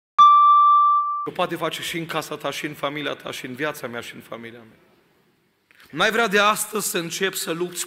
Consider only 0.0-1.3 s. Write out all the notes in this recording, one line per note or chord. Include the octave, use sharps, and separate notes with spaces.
D6